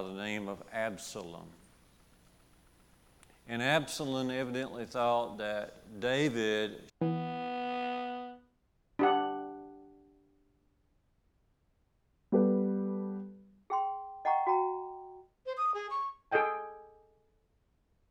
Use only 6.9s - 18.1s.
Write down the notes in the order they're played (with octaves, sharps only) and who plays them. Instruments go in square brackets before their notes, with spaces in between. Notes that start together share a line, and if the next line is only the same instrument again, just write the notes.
[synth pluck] E3 [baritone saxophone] B3
[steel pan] D4 G4 F#5
[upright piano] G3 B3 G4 A4 B4
[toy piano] G#4 G5 C6
D#5 F#5 G5 A#5 C#6
F#4 G5 A#5
[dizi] C5
D#6
G#4
C#6
[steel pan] G#4 A4 D#5 G5 G#5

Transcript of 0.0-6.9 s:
the name of Absalom. And Absalom evidently thought that David